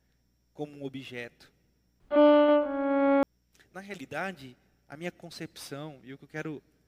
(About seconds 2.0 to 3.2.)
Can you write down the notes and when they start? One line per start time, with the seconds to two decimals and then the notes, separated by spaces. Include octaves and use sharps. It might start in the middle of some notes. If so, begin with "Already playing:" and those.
2.14 D4
2.67 C#4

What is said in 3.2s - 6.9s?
Na realidade, a minha concepção e o que eu quero